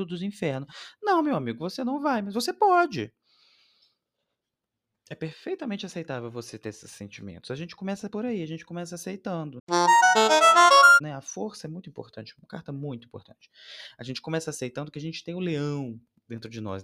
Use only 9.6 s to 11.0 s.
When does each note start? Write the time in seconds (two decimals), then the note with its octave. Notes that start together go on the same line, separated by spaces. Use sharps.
9.71 F3
9.87 A#5
10.02 F#5
10.15 A3
10.29 D#4
10.41 E5
10.55 F4
10.70 C#5
10.83 F6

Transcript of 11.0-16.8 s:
né? A força é muito importante, uma carta muito importante. A gente começa aceitando que a gente tem o leão dentro de nós,